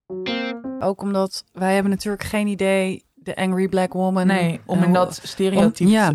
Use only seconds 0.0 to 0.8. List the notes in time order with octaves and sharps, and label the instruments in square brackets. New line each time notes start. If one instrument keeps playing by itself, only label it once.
[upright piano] F#3
[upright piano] A#3 [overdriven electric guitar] C4
[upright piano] C4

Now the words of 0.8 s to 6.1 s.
Ook omdat wij hebben natuurlijk geen idee, de angry black woman. Nee, om in dat stereotype ja.